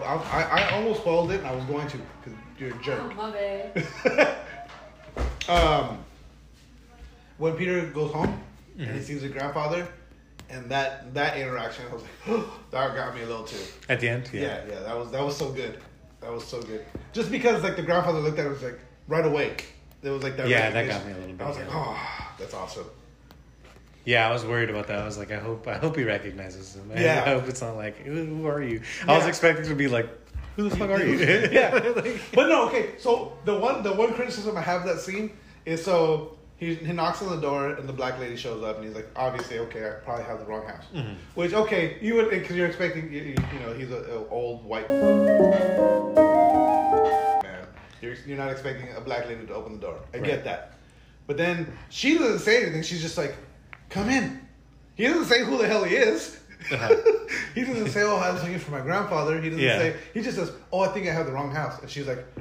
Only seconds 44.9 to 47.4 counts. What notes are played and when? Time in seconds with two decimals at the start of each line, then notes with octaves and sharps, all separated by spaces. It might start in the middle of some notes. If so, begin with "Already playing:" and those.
Already playing: C#4 C#5
45.02 G#3
45.28 D#5
45.39 F#3 D5
45.59 C#5
45.77 D#4 C5
46.16 D#4 D#5
46.35 F5
46.50 G5
46.54 D#4 F#5
46.68 G#5
46.74 G5
46.92 A4
47.11 G5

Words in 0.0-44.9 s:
I, I, I almost spoiled it, and I was going to because you're a Oh, jerk. my bad. um, when Peter goes home and he Mhm. sees his grandfather, and that that interaction, I was like, that got me a little too. At the end, yeah. Yeah, yeah, that was that was so good. That was so good. Just because like the grandfather looked at it was like right away. There was like that. Yeah, that got me a little bit, I was like, oh, that's awesome. Yeah, I was worried about that. I was like, I hope, I hope he recognizes him. Yeah, I Yeah. hope it's not like, who, are you? I was expecting to be like, who the fuck are you? yeah. Like- But no, okay. So the one the one criticism I have of that scene is so he he knocks on the door and the black lady shows up and he's like, obviously, okay, I probably have the wrong house. Mhm. Which okay, you would because you're expecting you, you you know he's an old white